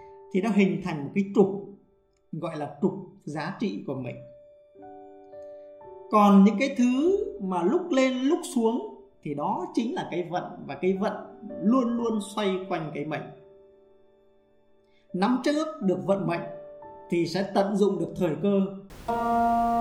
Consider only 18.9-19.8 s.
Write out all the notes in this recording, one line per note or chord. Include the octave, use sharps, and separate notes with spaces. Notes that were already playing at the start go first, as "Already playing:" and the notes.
A#3